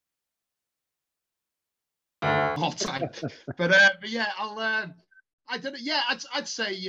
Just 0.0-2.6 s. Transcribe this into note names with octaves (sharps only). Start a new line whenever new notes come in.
D2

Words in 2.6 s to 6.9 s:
all time. but, uh, but yeah, I'll. Uh, I don't know. Yeah, I'd, I'd say.